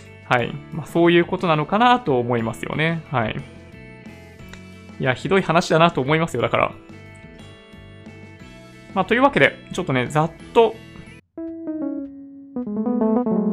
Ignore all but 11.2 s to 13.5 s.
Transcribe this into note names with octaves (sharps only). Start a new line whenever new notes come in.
E4
D#4
C#4
B3
G#3
A3
B3
A3
B3
A3
F#3
G#3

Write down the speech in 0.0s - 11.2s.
はい。まあ、そういうことなのかなと思いますよね。はい。いや、ひどい話だなと思いますよ。だから。まあ、というわけで、ちょっとね、ざっと